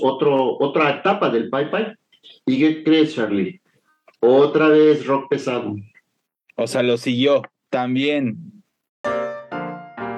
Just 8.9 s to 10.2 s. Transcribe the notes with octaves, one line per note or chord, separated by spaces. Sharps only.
C3 A#3 D5
D3 F3 A#3 F5
A#2 G3 A#3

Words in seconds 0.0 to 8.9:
otro, otra etapa del Pai Pai. ¿Y qué crees, Charlie? Otra vez rock pesado. O sea, lo siguió también.